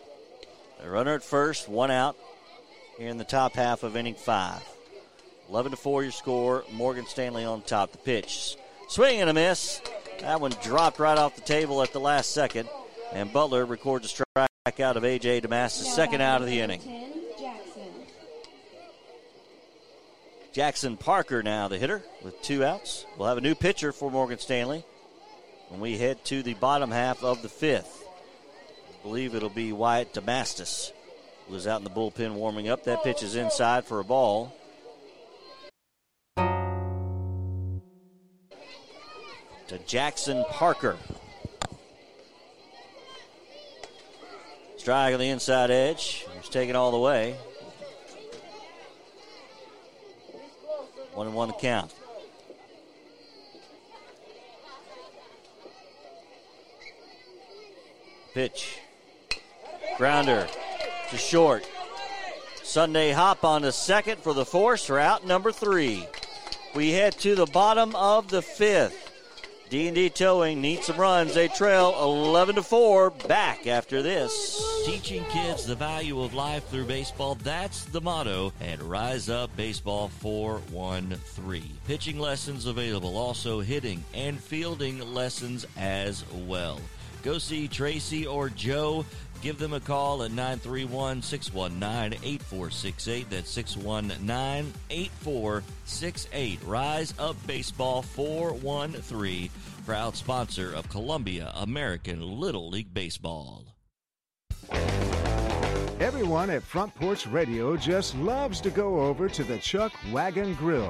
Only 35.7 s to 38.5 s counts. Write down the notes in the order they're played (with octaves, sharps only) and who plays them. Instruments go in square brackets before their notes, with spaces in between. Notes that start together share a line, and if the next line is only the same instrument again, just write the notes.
[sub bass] F#2 [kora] F3 F#3 D#5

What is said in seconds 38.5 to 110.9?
to Jackson Parker. Strike on the inside edge. He's taken all the way. One and one count. Pitch. Grounder to short. Sunday hop on the second for the force for out number three. We head to the bottom of the fifth. D&D Towing needs some runs. They trail 11 to 4. Back after this. Teaching kids the value of life through baseball, that's the motto at Rise Up Baseball 413. Pitching lessons available, also hitting and fielding lessons as well. Go see Tracy or Joe. Give them a call at 931 619 8468. That's 619 8468. Rise Up Baseball 413, proud sponsor of Columbia American Little League Baseball. Everyone at Front Porch Radio just loves to go over to the Chuck Wagon Grill